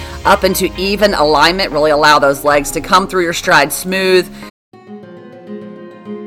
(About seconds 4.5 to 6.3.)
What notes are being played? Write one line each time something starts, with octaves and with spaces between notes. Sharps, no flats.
F#4
G#3
F3
B3
F3
G#3
F3
D#4
F4
G#3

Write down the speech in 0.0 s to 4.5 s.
up into even alignment. Really allow those legs to come through your stride smooth,